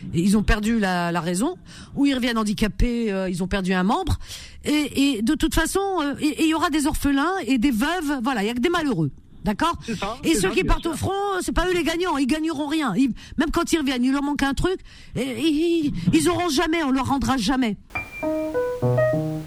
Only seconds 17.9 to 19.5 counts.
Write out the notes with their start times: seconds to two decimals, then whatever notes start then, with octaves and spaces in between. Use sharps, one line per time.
17.95 D7
18.23 D#4
18.54 B4
18.82 B2
18.97 D#5
19.13 D#3